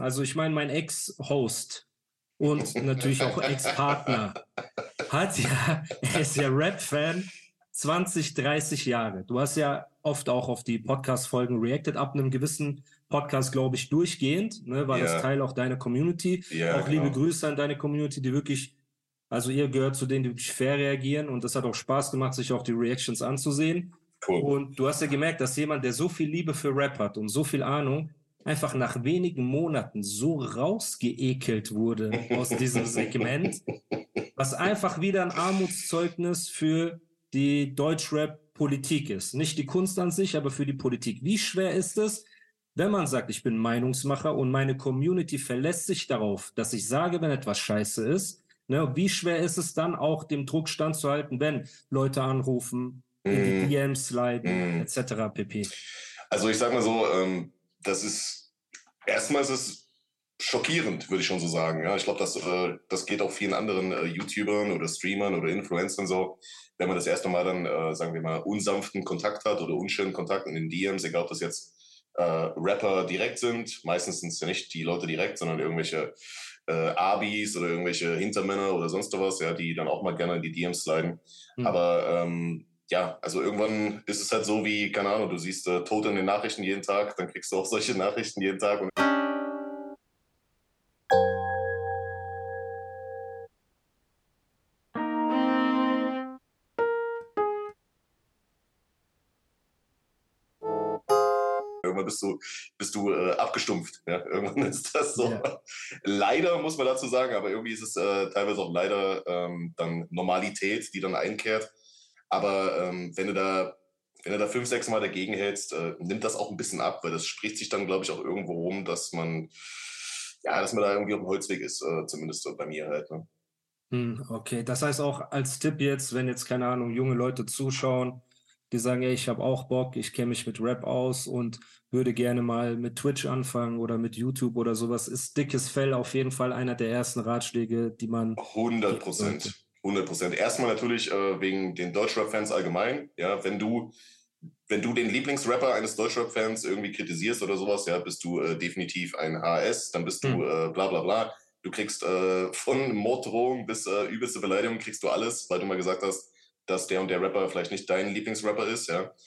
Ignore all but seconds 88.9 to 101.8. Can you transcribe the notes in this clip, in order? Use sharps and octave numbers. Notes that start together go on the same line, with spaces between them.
C#4 D4 G4 D#5
F#2 A#4 C5 G5 G#6
A#3 D#4 A#4
C4
A#4
G#4
G#2 E3 A4
G#4 C5 F5